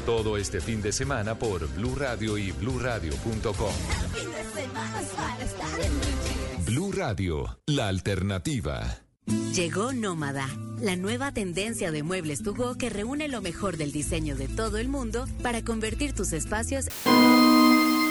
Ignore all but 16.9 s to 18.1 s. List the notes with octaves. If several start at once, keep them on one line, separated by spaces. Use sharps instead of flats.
B3 D#4 B4 C6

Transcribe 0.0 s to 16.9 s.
todo este fin de semana por Blue Radio y bluradio.com. Blue Radio, la alternativa. Llegó Nómada, la nueva tendencia de muebles to go que reúne lo mejor del diseño de todo el mundo para convertir tus espacios